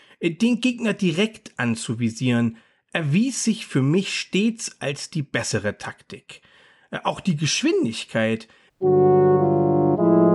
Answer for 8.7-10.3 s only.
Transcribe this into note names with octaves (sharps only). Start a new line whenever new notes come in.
G2 D3 F#3 F#4
F4
A2 F3 G#3 E4